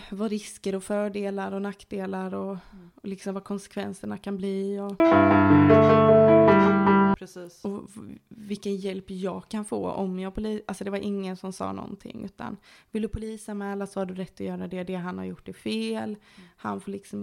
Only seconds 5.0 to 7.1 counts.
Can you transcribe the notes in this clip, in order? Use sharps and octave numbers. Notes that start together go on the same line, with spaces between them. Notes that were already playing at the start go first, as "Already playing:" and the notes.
Already playing: E4
G2
G2
D3
A3
A3
A3
E4
G3
G3
G3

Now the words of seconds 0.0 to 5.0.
vad risker och fördelar och nackdelar och, Mm. och liksom vad konsekvenserna kan bli och,